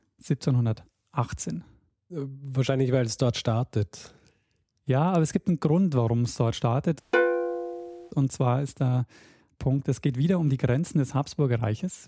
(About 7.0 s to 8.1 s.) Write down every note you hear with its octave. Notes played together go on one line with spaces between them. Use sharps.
F4 B4 G5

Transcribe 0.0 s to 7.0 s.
1718? Wahrscheinlich, weil es dort startet. Ja, aber es gibt einen Grund, warum es dort startet.